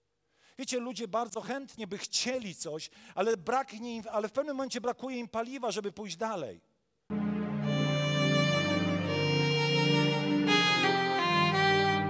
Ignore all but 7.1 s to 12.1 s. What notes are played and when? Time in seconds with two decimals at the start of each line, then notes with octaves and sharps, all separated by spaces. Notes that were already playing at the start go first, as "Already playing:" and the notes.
Already playing: F2 D3 G#3
7.65 F2 D3 G3 C4 D5
8.35 G2 D3 F3 C4 D#4
9.06 D3 F3 C4 A#4
9.77 F2 D3 G3 D4
10.47 F2 C3 F3 C4 D#4 G#4
10.83 G4
11.18 G2 D#3 G3 F4
11.54 G4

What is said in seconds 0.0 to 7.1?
Wiecie, ludzie bardzo chętnie by chcieli coś, ale, braknie im, ale w pewnym momencie brakuje im paliwa, żeby pójść dalej.